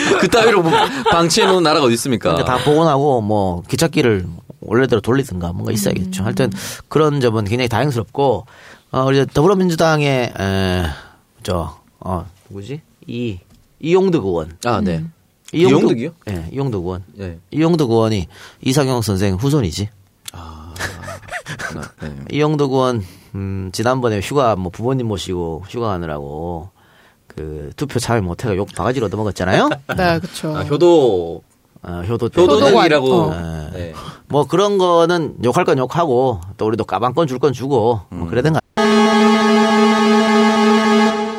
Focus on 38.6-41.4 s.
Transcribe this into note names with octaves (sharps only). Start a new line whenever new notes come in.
A3 G#4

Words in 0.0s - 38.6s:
그따위로 뭐 방치해 놓은 나라가 어디 있습니까? 그러니까 다 복원하고 뭐 기찻길을 원래대로 돌리든가 뭔가 있어야겠죠. 하여튼 그런 점은 굉장히 다행스럽고 어 우리 더불어민주당의 에저 누구지 이 이용득 의원 아, 네. 음. 이용득 이요? 예, 이용득 의원. 예. 이용득 의원이 이상영 선생 후손이지. 그렇구나. 네. 이용득 의원 음 지난번에 휴가 뭐 부모님 모시고 휴가 가느라고 그 투표 참여 못해가 욕 바가지로 얻어먹었잖아요. 네, 그쵸. 아, 효도 어, 효도 효도득이라고. 어. 네. 뭐 그런 거는 욕할 건 욕하고 또 우리도 까방권 줄건 주고 뭐 그래야 되는 거